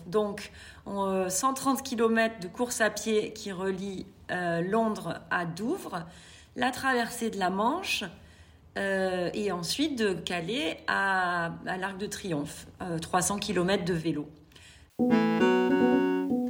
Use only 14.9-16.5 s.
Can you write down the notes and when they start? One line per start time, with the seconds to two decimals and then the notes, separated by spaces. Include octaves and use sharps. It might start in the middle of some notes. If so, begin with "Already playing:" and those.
14.99 B3
15.10 E3 A3
15.40 F#3 B3
15.69 F#3 C#4
15.80 B3
15.92 C#4
16.30 B3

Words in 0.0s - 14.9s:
Donc on, euh, 130 km de course à pied qui relie euh, Londres à Douvres, la traversée de la Manche. euh, et ensuite de Calais à, à l'Arc de Triomphe, euh, 300 km de vélo.